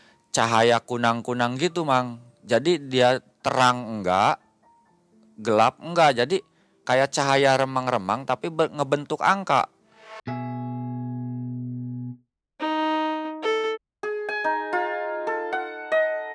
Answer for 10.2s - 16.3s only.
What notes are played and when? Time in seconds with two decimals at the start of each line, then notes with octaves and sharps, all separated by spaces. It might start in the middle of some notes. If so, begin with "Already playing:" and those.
10.27 B2 G#4 E5
12.60 D#4
13.43 A4
14.03 G#4
14.29 G#5
14.44 D#4
14.73 F4
15.27 A4
15.53 F#5
15.92 D#5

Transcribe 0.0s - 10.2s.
cahaya kunang-kunang gitu mang. Jadi dia terang enggak gelap enggak jadi kayak cahaya remang-remang tapi ngebentuk angka.